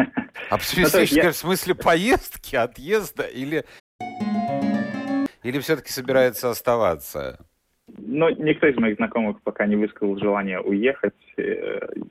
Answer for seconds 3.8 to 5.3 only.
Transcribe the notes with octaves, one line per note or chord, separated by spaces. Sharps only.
F#5
G#3
F5
C#3
G#3
D5
C4
C#4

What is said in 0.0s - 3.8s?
Оптимистическая ну, в смысле поездки, отъезда или,